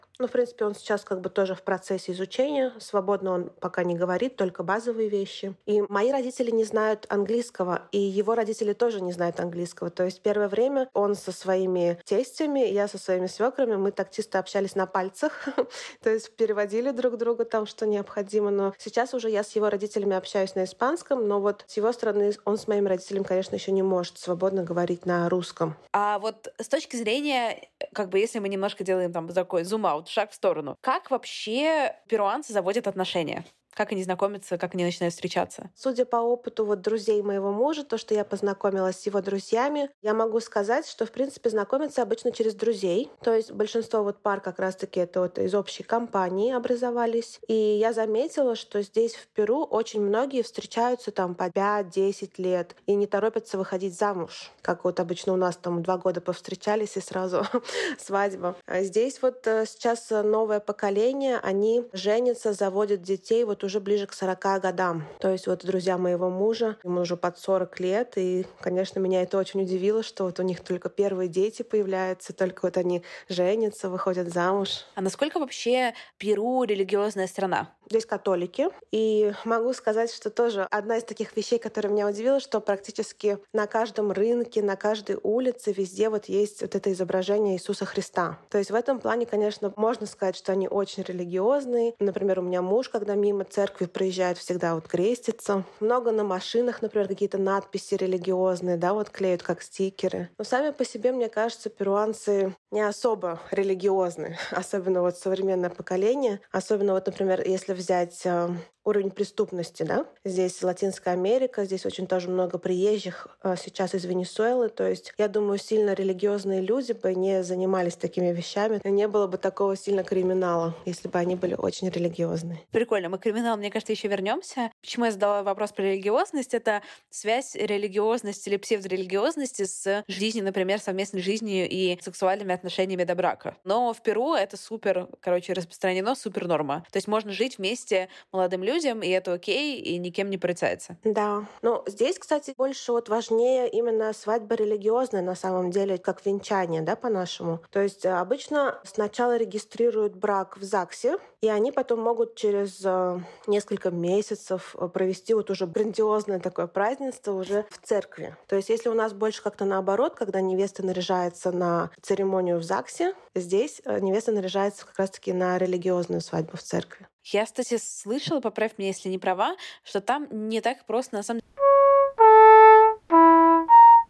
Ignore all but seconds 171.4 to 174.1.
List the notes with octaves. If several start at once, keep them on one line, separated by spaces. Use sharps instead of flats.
C#5
A4
E4
A#5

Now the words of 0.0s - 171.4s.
ну, в принципе, он сейчас как бы тоже в процессе изучения. Свободно он пока не говорит, только базовые вещи. И мои родители не знают английского, и его родители тоже не знают английского. То есть первое время он со своими тестями, я со своими свекрами, мы так чисто общались на пальцах, то есть переводили друг другу там, что необходимо. Но сейчас уже я с его родителями общаюсь на испанском, но вот с его стороны он с моими родителями, конечно, еще не может свободно говорить на русском. А вот с точки зрения, как бы если мы немножко делаем там такой зум-аут, шаг в сторону. Как вообще перуанцы заводят отношения? Как они знакомятся, как они начинают встречаться? Судя по опыту вот друзей моего мужа, то, что я познакомилась с его друзьями, я могу сказать, что, в принципе, знакомятся обычно через друзей. То есть большинство вот пар как раз-таки это вот из общей компании образовались. И я заметила, что здесь, в Перу, очень многие встречаются там по 5-10 лет и не торопятся выходить замуж. Как вот обычно у нас там два года повстречались и сразу свадьба. А здесь вот э, сейчас новое поколение, они женятся, заводят детей вот уже ближе к 40 годам. То есть вот друзья моего мужа, ему уже под 40 лет, и, конечно, меня это очень удивило, что вот у них только первые дети появляются, только вот они женятся, выходят замуж. А насколько вообще Перу религиозная страна? Здесь католики. И могу сказать, что тоже одна из таких вещей, которая меня удивила, что практически на каждом рынке, на каждой улице, везде вот есть вот это изображение Иисуса Христа. То есть в этом плане, конечно, можно сказать, что они очень религиозные. Например, у меня муж, когда мимо церкви проезжает, всегда вот крестится. Много на машинах, например, какие-то надписи религиозные, да, вот клеют как стикеры. Но сами по себе, мне кажется, перуанцы не особо религиозны, особенно вот современное поколение. Особенно вот, например, если взять э, уровень преступности, да. Здесь Латинская Америка, здесь очень тоже много приезжих э, сейчас из Венесуэлы. То есть, я думаю, сильно религиозные люди бы не занимались такими вещами. Не было бы такого сильно криминала, если бы они были очень религиозные. Прикольно. Мы к криминалу, мне кажется, еще вернемся. Почему я задала вопрос про религиозность? Это связь религиозности или псевдорелигиозности с жизнью, например, совместной жизнью и сексуальными отношениями до брака. Но в Перу это супер, короче, распространено, супер норма. То есть можно жить вместе молодым людям, и это окей, и никем не порицается. Да. Ну, здесь, кстати, больше вот важнее именно свадьба религиозная на самом деле, как венчание, да, по-нашему. То есть э, обычно сначала регистрируют брак в ЗАГСе, и они потом могут через э, несколько месяцев э, провести вот уже грандиозное такое празднество уже в церкви. То есть если у нас больше как-то наоборот, когда невеста наряжается на церемонию в ЗАГСе, здесь невеста наряжается как раз-таки на религиозную свадьбу в церкви. Я, кстати, слышала, поправь меня, если не права, что там не так просто, на самом